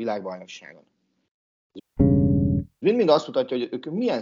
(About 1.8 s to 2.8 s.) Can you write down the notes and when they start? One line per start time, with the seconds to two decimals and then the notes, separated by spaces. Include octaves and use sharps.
1.99 E1 G2 C#3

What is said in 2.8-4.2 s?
mind-mind azt mutatja, hogy ők milyen